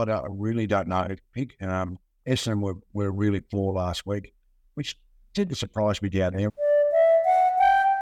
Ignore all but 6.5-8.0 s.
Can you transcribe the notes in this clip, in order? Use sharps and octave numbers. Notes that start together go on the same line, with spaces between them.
D5
E5
F#5
G5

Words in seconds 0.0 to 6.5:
I, I really don't know who to pick. Um, Essendon were, were really poor last week, which didn't surprise me down there.